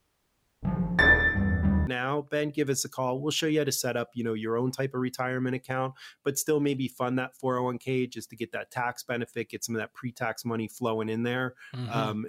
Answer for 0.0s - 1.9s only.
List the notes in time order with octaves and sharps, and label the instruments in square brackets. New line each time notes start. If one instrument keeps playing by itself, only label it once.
[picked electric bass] G#1 E3 F3
[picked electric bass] D#1 [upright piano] A6
[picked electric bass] E2 G2
D#2 D#3 G3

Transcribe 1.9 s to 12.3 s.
now, Ben, give us a call. We'll show you how to set up, you know, your own type of retirement account, but still maybe fund that 401k just to get that tax benefit, get some of that pre-tax money flowing in there. Mm-hmm. Um,